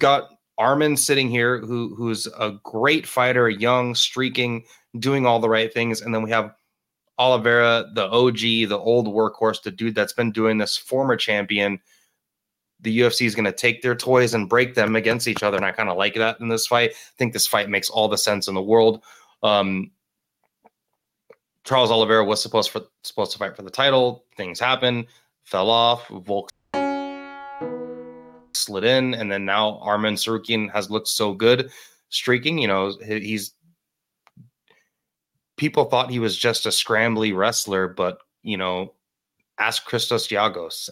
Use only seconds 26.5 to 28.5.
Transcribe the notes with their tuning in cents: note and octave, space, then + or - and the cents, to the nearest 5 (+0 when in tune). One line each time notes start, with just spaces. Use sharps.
C#4 +10 F#4 +0
E3 -45 B3 +0